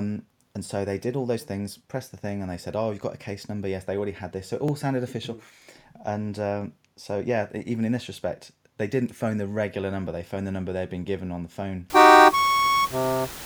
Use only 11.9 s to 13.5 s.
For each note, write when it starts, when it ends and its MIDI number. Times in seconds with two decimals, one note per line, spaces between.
11.95 12.28 63
11.95 12.28 66
11.95 12.28 67
11.95 12.28 79
12.33 12.84 85
12.91 13.24 48